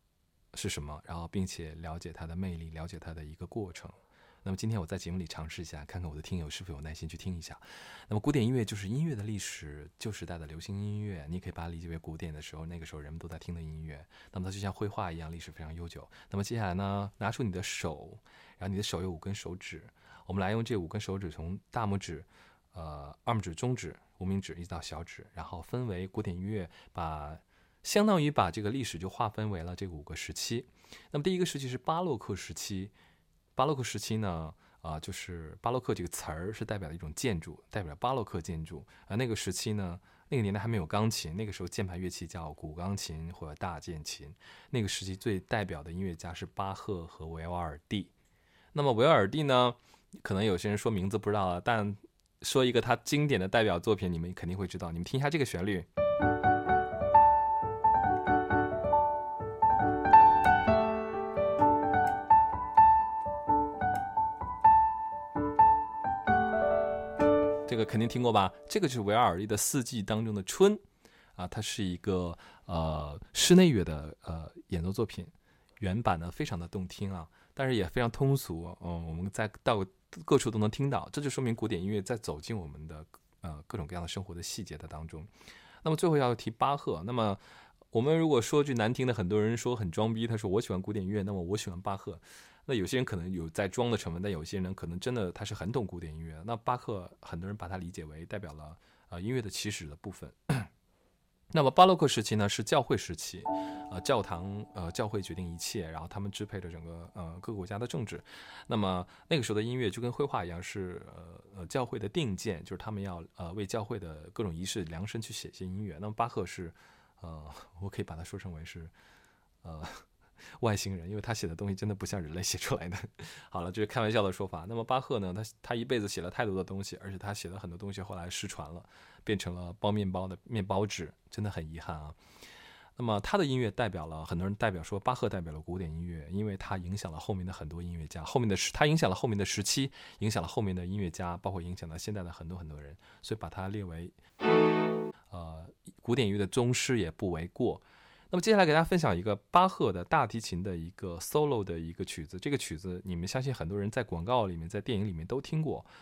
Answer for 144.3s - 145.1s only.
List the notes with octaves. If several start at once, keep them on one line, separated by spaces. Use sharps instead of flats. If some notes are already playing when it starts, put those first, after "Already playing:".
E3 A3 D#4 F#4 A4